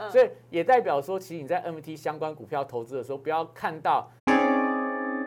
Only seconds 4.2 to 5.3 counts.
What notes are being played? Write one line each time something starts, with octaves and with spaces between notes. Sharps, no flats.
C4 C#4 D#4 G#4 C#5 D5